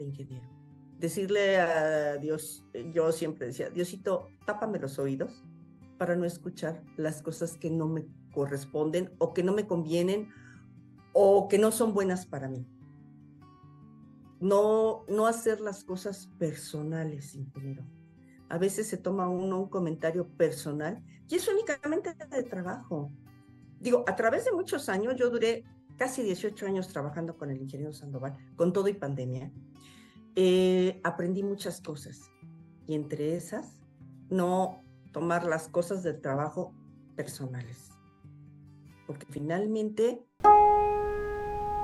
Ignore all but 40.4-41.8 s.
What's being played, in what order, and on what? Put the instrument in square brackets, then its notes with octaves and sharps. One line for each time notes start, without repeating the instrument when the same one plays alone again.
[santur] G#4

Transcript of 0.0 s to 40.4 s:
ingeniero. Decirle a Dios, yo siempre decía, Diosito, tápame los oídos para no escuchar las cosas que no me corresponden o que no me convienen o que no son buenas para mí. No, no hacer las cosas personales, ingeniero. A veces se toma uno un comentario personal y es únicamente de trabajo. Digo, a través de muchos años, yo duré casi 18 años trabajando con el ingeniero Sandoval, con todo y pandemia. Eh, aprendí muchas cosas y entre esas, no tomar las cosas del trabajo personales. Porque finalmente